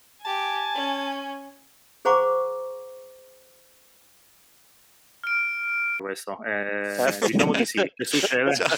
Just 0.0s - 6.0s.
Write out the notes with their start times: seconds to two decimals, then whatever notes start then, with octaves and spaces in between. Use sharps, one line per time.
0.25 G4 G#5 A5
0.75 C#4
2.05 G#4 C5 F#5 A#5 C#6 D6
5.24 F6 D7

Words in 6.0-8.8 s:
questo. Eh, Certo. Diciamo di sì, che succede?